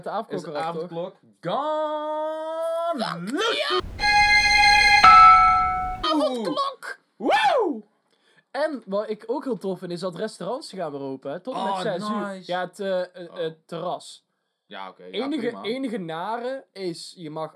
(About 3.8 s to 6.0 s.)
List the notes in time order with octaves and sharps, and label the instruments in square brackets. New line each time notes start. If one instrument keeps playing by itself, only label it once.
[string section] G#5 C7
[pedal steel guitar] F#5 E6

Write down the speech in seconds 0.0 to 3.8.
de is avondklok de eraf, toch? avondklok gone.